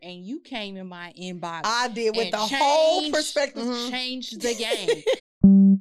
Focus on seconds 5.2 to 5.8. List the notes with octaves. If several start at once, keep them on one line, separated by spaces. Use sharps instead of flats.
G3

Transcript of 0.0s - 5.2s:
And you came in my inbox. I did with and the whole changed- perspective. Mhm. Changed the game.